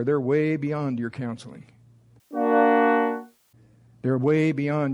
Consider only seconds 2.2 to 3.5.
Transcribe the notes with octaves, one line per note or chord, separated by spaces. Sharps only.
A#3 D4 F#4